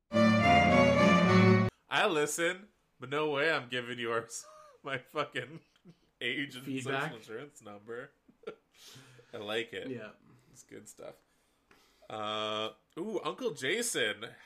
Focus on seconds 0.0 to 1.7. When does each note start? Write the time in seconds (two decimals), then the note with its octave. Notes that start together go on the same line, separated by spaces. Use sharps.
0.13 A2 F#3 D5
0.41 F2 D3 G#3 F5
0.69 B2 G#3 C#5
0.97 F#2 F3 G#3 D5
1.25 A2 F#3 F#4